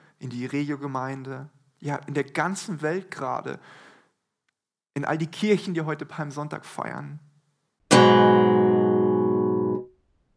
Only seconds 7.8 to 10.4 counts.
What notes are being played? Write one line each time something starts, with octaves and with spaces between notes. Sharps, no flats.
G#2 B2 F#3 G#3